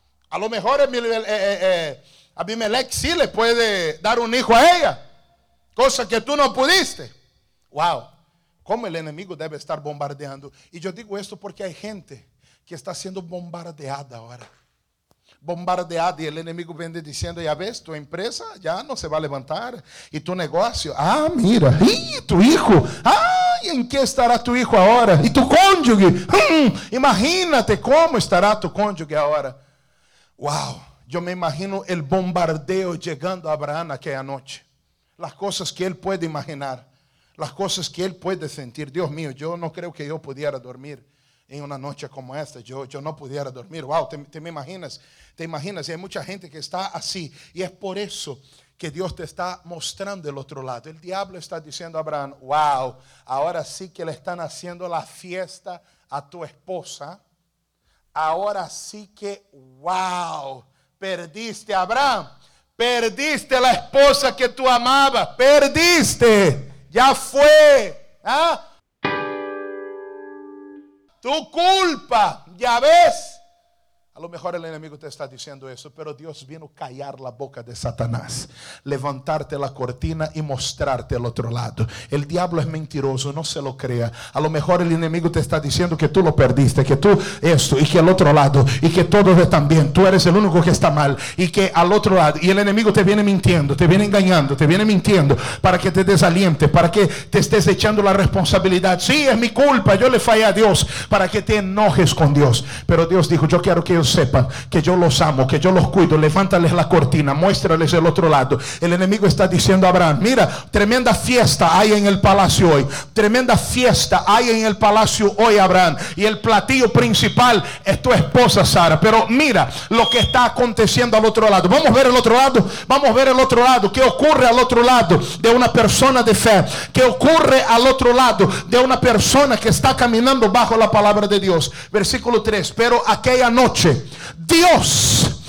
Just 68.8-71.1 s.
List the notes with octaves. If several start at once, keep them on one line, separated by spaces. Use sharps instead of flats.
D4 G4 G#4 B4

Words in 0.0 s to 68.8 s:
A lo mejor eh, eh, eh, Abimelech sí le puede dar un hijo a ella, cosa que tú no pudiste. Wow, cómo el enemigo debe estar bombardeando. Y yo digo esto porque hay gente que está siendo bombardeada ahora. Bombardeada y el enemigo viene diciendo, ya ves, tu empresa ya no se va a levantar y tu negocio, ah, mira, y tu hijo, ah, ¿en qué estará tu hijo ahora? Y tu cónyuge, hmm, imagínate cómo estará tu cónyuge ahora. Wow, yo me imagino el bombardeo llegando a Abraham aquella noche. las cosas que él puede imaginar, las cosas que él puede sentir. Dios mío, yo no creo que yo pudiera dormir en una noche como esta. Yo, yo no pudiera dormir. Wow, te, te me imaginas, te imaginas. Y hay mucha gente que está así. Y es por eso que Dios te está mostrando el otro lado. El diablo está diciendo a Abraham, wow, ahora sí que le están haciendo la fiesta a tu esposa. Ahora sí que, wow, perdiste, Abraham. Perdiste la esposa que tú amabas. Perdiste. Ya fue. ¿Ah?